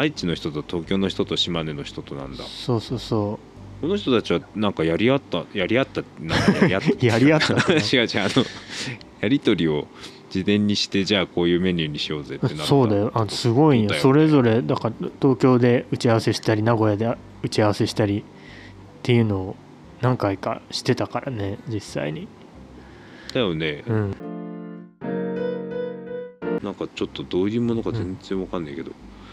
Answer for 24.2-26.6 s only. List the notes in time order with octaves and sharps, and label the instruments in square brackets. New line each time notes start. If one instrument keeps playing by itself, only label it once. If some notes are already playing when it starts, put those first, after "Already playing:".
Already playing: [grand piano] F3 A3 D4 F4
C#3 F#3 A#3 D#4
B4
B4
B4
F3 A3 D4 F4 A#4